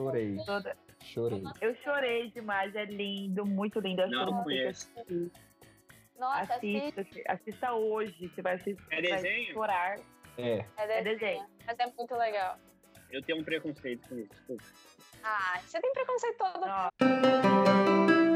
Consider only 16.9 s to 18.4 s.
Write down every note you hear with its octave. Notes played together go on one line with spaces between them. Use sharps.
C4
C4
G3
G3
E4
E4